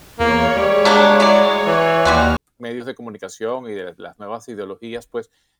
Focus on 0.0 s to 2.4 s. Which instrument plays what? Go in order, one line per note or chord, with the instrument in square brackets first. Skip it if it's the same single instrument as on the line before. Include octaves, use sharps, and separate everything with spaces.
[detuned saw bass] E2 [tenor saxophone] A#3 [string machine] C#5
[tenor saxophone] G3 [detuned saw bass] G#3
[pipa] B2 A#3 D4
F#3 E4 D5
[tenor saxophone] E3
[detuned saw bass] D#2 [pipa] G3 G#3 F#4 [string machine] F6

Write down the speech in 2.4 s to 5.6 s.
medios de comunicación y de las nuevas ideologías, pues